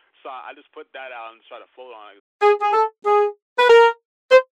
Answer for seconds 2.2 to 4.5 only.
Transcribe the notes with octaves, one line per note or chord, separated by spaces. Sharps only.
G#4
G#4
A4
G#4
B4
A#4
C5